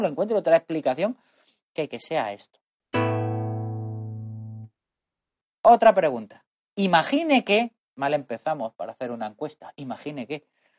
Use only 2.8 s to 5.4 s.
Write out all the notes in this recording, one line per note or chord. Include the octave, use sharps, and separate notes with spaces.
A2 A3 B3 E4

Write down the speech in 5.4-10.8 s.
Otra pregunta. Imagine que, mal empezamos para hacer una encuesta, imagine que